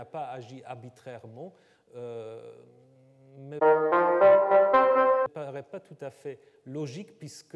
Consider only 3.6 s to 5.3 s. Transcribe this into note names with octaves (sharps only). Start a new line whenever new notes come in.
D#3
F3
G3
G3
C4
C4